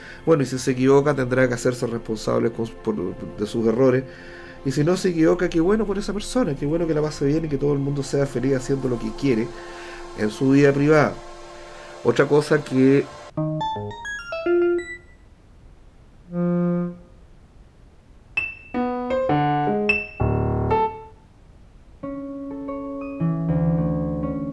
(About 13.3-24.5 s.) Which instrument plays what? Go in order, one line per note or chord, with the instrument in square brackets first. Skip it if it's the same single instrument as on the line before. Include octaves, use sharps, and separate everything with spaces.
[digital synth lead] D#3
A5
G#2
A#5
G#6
F6
E5
F4
F4
B6
[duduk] F3
[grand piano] E7
B3
C5
D3
G#3
E7
D1
A4
[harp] C#4
A4
C#5
D#6
E3
D2
A3
C#4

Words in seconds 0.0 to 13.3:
Bueno, y si se equivoca tendrá que hacerse responsable de sus errores y si no se equivoca, qué bueno por esa persona, qué bueno que la pase bien y que todo el mundo sea feliz haciendo lo que quiere en su vida privada. Otra cosa que